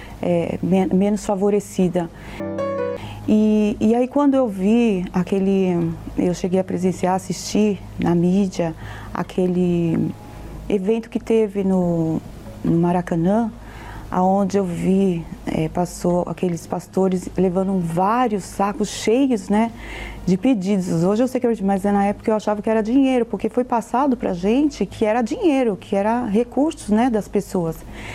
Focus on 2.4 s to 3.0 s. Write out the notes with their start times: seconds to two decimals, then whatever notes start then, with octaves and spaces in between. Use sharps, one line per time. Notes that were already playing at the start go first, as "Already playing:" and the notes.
Already playing: G2 E3 D5
2.58 C#5
2.78 B4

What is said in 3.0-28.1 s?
E, e aí quando eu vi aquele, eu cheguei a presenciar, assistir na mídia aquele evento que teve no, no Maracanã, aonde eu vi é, passou aqueles pastores levando vários sacos cheios, né, de pedidos. Hoje eu sei que é mas na época eu achava que era dinheiro, porque foi passado para gente que era dinheiro, que era recursos, né, das pessoas.